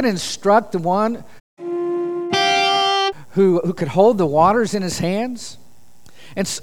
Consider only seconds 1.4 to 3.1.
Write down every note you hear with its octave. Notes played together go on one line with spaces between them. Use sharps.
F4
G4 F5